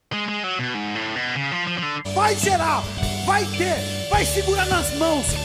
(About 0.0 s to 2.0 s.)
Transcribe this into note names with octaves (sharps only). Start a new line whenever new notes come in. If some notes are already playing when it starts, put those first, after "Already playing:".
G#3
G#3
F#3
B2
G#2
A2
B2
C#3
F3
F3
F3
D3